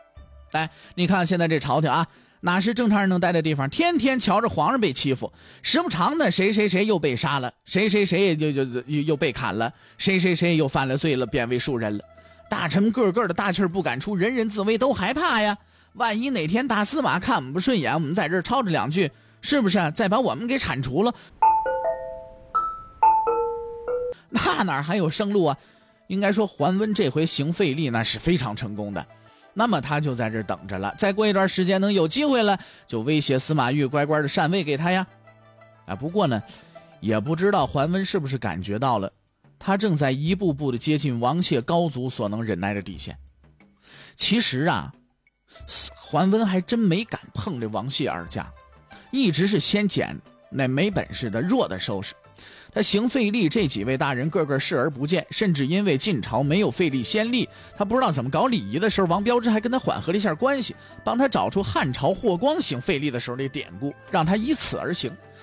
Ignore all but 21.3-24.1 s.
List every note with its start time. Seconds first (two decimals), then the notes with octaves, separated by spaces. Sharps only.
21.42 A5
21.66 C5
21.84 E5
22.55 E6
23.03 A5
23.27 A#4
23.88 B4